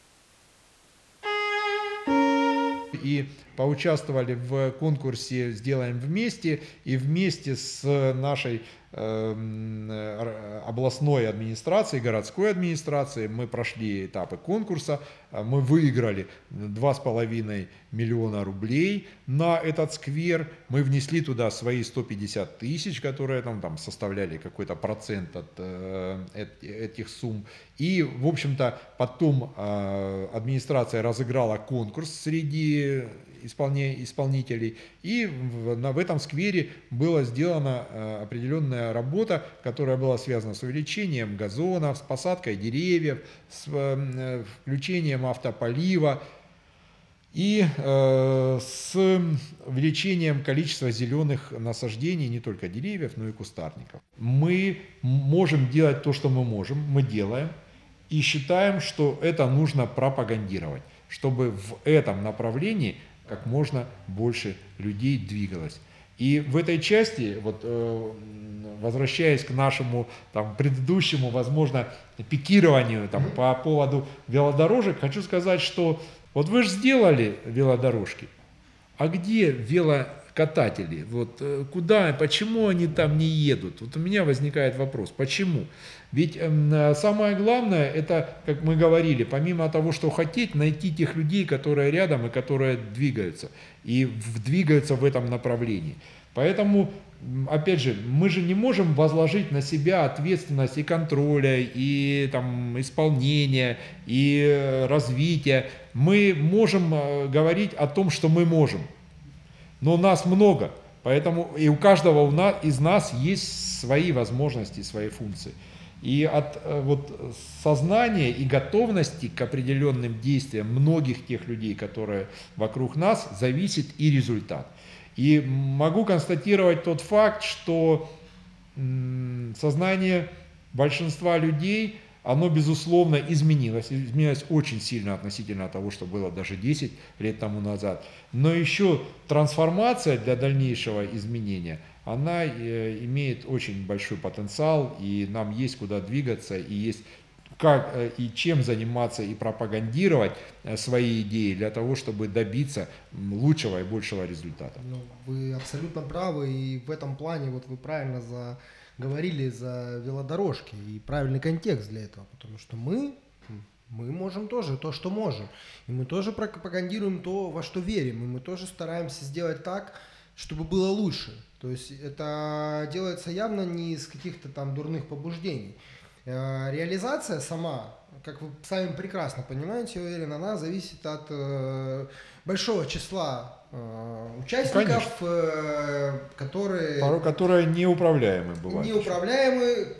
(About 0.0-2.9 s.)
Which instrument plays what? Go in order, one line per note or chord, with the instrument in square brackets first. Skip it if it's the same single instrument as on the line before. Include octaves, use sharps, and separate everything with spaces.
[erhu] G#4
[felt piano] C#4 [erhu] A#4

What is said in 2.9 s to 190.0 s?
и поучаствовали в конкурсе «Сделаем вместе», и вместе с нашей Эм, областной администрации, городской администрации. Мы прошли этапы конкурса, мы выиграли 2,5 миллиона рублей на этот сквер. Мы внесли туда свои 150 тысяч, которые там, там составляли какой-то процент от э, этих сумм. И, в общем-то, потом э, администрация разыграла конкурс среди исполнителей. И в, на, в этом сквере была сделана э, определенная работа, которая была связана с увеличением газонов, с посадкой деревьев, с э, включением автополива и э, с увеличением количества зеленых насаждений, не только деревьев, но и кустарников. Мы можем делать то, что мы можем, мы делаем, и считаем, что это нужно пропагандировать, чтобы в этом направлении как можно больше людей двигалось. И в этой части, вот, э, возвращаясь к нашему там, предыдущему, возможно, пикированию там, по поводу велодорожек, хочу сказать, что вот вы же сделали велодорожки, а где вело кататели. Вот э, куда, почему они там не едут? Вот у меня возникает вопрос, почему? Ведь э, самое главное, это, как мы говорили, помимо того, что хотеть, найти тех людей, которые рядом и которые двигаются, и двигаются в этом направлении. Поэтому, опять же, мы же не можем возложить на себя ответственность и контроля, и там, исполнения, и э, развития. Мы можем э, говорить о том, что мы можем– но нас много. Поэтому и у каждого из нас есть свои возможности, свои функции. И от э, вот сознания и готовности к определенным действиям многих тех людей, которые вокруг нас, зависит и результат. И могу констатировать тот факт, что сознание большинства людей, оно, безусловно, изменилось. Изменилось очень сильно относительно того, что было даже 10 лет тому назад. Но еще трансформация для дальнейшего изменения– она э, имеет очень большой потенциал, и нам есть куда двигаться, и есть как э, и чем заниматься и пропагандировать э, свои идеи для того, чтобы добиться лучшего и большего результата. Ну, вы абсолютно правы, и в этом плане вот вы правильно говорили за велодорожки, и правильный контекст для этого, потому что мы мы можем тоже то, что можем. И мы тоже пропагандируем то, во что верим. И мы тоже стараемся сделать так, чтобы было лучше. То есть это делается явно не из каких-то там дурных побуждений. Э, реализация сама, как вы сами прекрасно понимаете, я уверен, она зависит от э, большого числа э, участников, Конечно. которые... Порой, которые неуправляемы бывают. Неуправляемы,